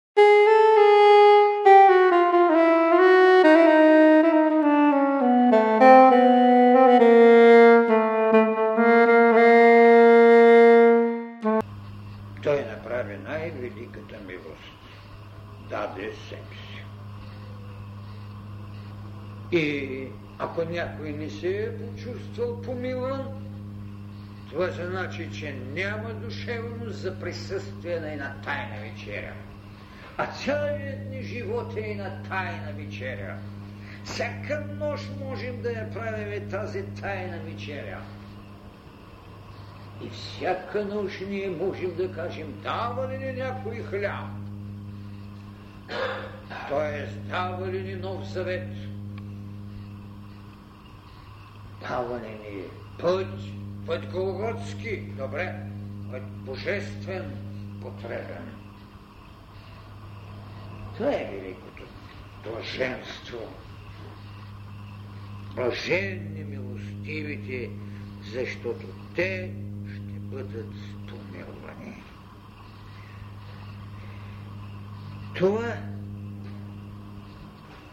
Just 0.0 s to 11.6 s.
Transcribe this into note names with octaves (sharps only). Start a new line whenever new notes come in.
G#4
A4
G#4
G4
F#4
F4
F4
D#4
E4
F4
F#4
D#4
E4
D#4
E4
D#4
D#4
D4
C#4
B3
A3
C4
B3
C4
B3
A#3
A3
A3
A3
A#3
A#3
A3
A#3
A3